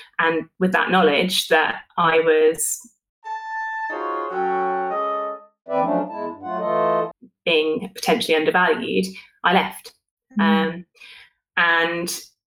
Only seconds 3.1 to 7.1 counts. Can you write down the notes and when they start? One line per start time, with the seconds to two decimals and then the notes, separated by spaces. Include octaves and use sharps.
3.24 A5
3.90 D#4 F4 F#4 G#4 C5 C#5
4.30 F#3 C#4 A4 C#5 F#5 G5
4.90 G#3 C#4 A4 D#5
5.68 D#2 E3 C4 B4 D5 E5
5.80 F3 F#3 A3 C#4 D4
6.09 E2 G#3 E4 A5
6.29 G2
6.43 F#3 A3 F4 F#5
6.59 E3 A3 F4 A4 D#5